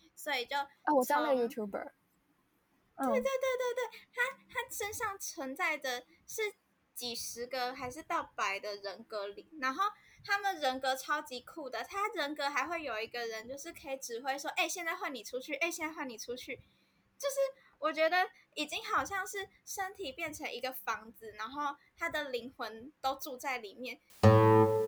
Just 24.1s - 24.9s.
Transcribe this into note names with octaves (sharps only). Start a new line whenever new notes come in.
A2